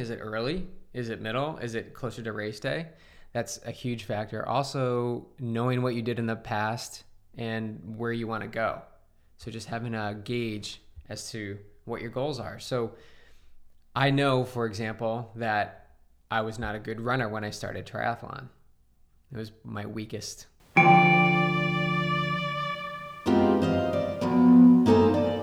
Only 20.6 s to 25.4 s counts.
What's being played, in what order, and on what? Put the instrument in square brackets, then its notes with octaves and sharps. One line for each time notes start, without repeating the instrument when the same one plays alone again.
[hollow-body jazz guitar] D2 F3 [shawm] D5 [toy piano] G5 [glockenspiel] D7
[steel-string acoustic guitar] G#3 B3 C4 D#4 F4 G4
C5 D#5 F5
D5
F3 F#3 B3
A#3 D#4 A4 C5 G#5
D5